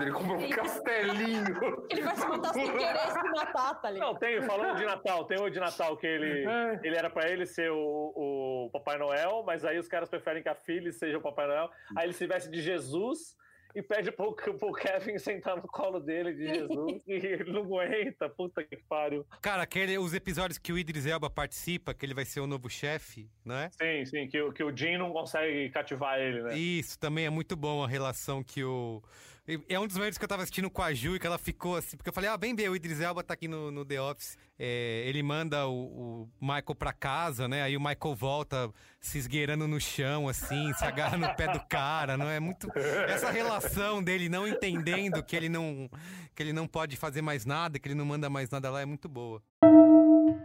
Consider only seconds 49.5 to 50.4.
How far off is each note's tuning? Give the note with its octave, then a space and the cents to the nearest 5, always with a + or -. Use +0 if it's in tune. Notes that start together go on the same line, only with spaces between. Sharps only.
D#4 +0 E5 +0